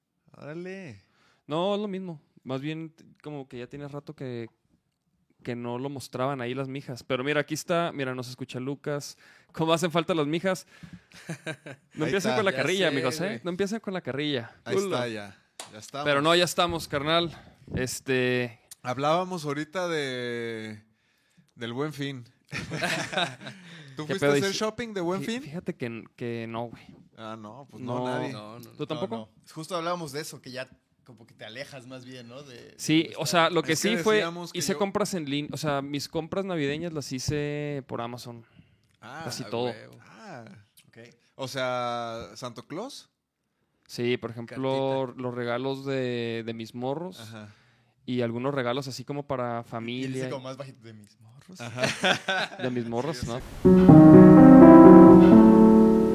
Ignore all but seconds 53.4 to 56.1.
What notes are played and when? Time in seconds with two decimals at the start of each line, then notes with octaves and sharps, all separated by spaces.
53.65 F#3
53.89 D#3
54.13 F#3
54.37 C4
54.61 E4
54.85 F#3
55.08 F#3
55.32 A3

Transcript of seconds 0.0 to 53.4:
Órale. No, es lo mismo. Más bien, como que ya tiene rato que, que no lo mostraban ahí las mijas. Pero mira, aquí está, mira, nos escucha Lucas. ¿Cómo hacen falta las mijas? No empiecen con la carrilla, sé, amigos, ¿eh? No empiecen con la carrilla. Ahí está ya. Ya estamos. Pero no, ya estamos, carnal. Este, Hablábamos ahorita de del Buen Fin. ¿Tú ¿Qué fuiste pedo? a hacer sí- shopping de Buen Fin? Fíjate que, que no, güey. Ah, no, pues no, No. nadie. No, no. ¿Tú tampoco? No, no. Justo hablábamos de eso, que ya como que te alejas más bien, ¿no? De, Sí, de o sea, lo que Es que sí fue, hice yo- compras en línea, o sea, mis compras navideñas las hice por Amazon, Ah, casi todo. ah. Ok. O sea, Santo Claus. Sí, por ejemplo, los regalos de, de mis morros Ajá. Y algunos regalos así como para Y dice familia como más bajito de mis morros. de mis morros, Sí, ¿no?